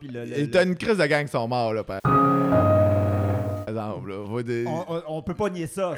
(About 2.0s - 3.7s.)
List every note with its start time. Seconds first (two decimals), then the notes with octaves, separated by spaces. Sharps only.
2.05 C#3 F3 C#4 D#6
2.52 G2 A#2 D#5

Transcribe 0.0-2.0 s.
Puis le, le- Et le- T'as une crise de gang qui sont morts, là, par